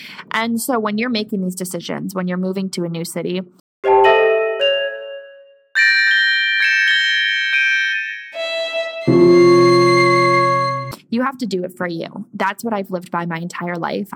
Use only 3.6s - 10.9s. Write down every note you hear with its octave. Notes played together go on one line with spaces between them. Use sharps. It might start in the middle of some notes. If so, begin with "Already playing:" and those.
G4 C5 D#5 G5 A5
A4 E5 E6 A#6 D#7 F#7
C#5 G#6 F7
G6 A6 A#6 D7
G6 G7
G#6 C#7 E7
G#6 A6 G7
G6 D7 D#7
E5
C3 F3 C#5 C7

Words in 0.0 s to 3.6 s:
And so when you're making these decisions, when you're moving to a new city,